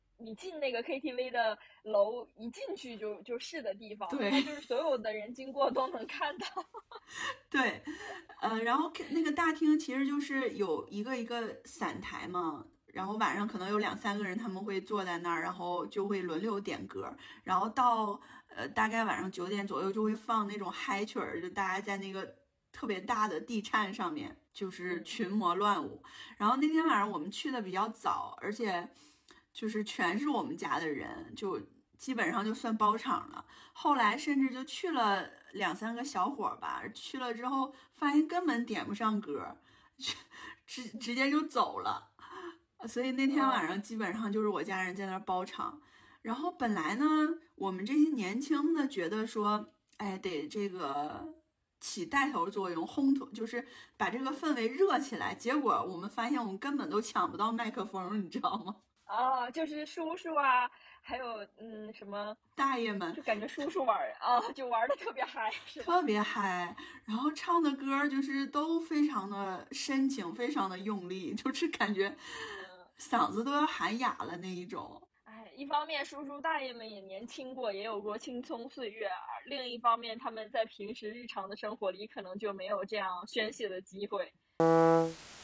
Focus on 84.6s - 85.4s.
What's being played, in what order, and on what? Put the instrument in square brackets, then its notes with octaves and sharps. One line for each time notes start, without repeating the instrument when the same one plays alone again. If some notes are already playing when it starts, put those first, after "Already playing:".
Already playing: [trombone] E3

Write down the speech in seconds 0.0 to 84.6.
你进那个 KTV 的楼，一进去就就是的地方，对，就是所有的人经过都能看到。对，呃，然后那个大厅其实就是有一个一个散台嘛，然后晚上可能有两三个人，他们会坐在那儿，然后就会轮流点歌，然后到呃大概晚上九点左右就会放那种嗨曲儿，就大家在那个特别大的地颤上面就是群魔乱舞。然后那天晚上我们去的比较早，而且。就是全是我们家的人，就基本上就算包场了。后来甚至就去了两三个小伙吧，去了之后发现根本点不上歌，直直接就走了。所以那天晚上基本上就是我家人在那包场。然后本来呢，我们这些年轻的觉得说，哎，得这个起带头作用，烘托，就是把这个氛围热起来。结果我们发现我们根本都抢不到麦克风，你知道吗？啊，就是叔叔啊，还有嗯，什么大爷们，就感觉叔叔玩啊，就玩的特别嗨，特别嗨。然后唱的歌就是都非常的深情，非常的用力，就是感觉嗓子都要喊哑了那一种。哎，一方面叔叔大爷们也年轻过，也有过青葱岁月；另一方面，他们在平时日常的生活里，可能就没有这样宣泄的机会。